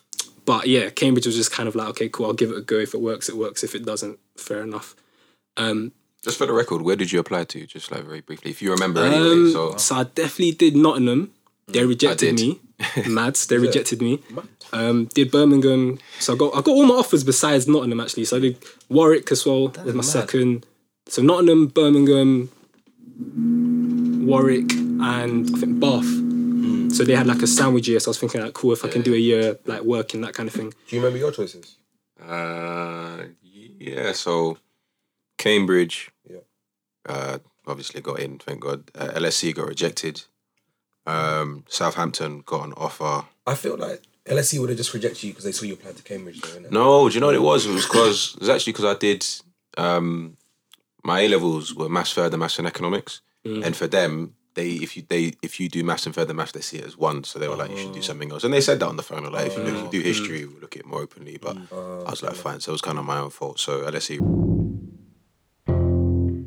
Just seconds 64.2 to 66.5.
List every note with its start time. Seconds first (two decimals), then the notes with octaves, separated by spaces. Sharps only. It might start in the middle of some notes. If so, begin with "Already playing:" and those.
Already playing: A1 G2 F3
65.68 F2 C3 F3